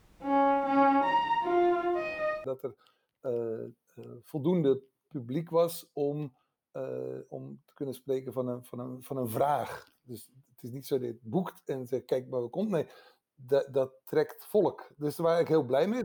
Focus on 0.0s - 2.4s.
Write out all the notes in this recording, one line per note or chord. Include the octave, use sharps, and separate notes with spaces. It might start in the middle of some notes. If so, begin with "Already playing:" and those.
C#4
C#4
A#5
F4
D#5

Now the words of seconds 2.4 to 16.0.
dat er uh, uh, voldoende publiek was om, uh, om te kunnen spreken van een, van, een, van een vraag. Dus het is niet zo dat je het boekt en zegt, kijk maar wat komt. Nee, dat, dat trekt volk. Dus daar was ik heel blij mee.